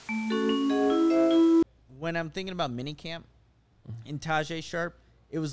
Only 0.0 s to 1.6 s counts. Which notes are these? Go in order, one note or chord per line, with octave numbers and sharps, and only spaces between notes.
A3
C#4 F#4 A4
C#4
G#4 D#5 F#5
E4
C5 E5
E4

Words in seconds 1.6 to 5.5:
when I'm thinking about minicamp mm-hmm. in Tajaé Sharpe, it was